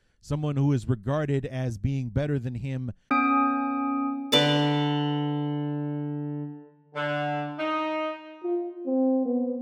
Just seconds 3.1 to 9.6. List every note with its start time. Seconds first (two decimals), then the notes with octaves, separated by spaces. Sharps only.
3.11 B3 C#4 D#6 D7
4.32 D3 B4 D5 D6
6.95 D3
7.59 D#4
8.44 F4
8.86 C4
9.25 B3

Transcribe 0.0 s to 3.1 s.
Someone who is regarded as being better than him